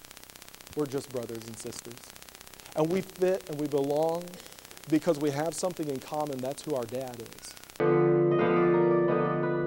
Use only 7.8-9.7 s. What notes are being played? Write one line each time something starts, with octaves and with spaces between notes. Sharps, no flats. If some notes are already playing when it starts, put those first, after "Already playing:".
Already playing: D3 F3 B3
D#5
D3 F3 B3 F5
D5
A#4
D5
D3 F3 B3 D#5
D5
B4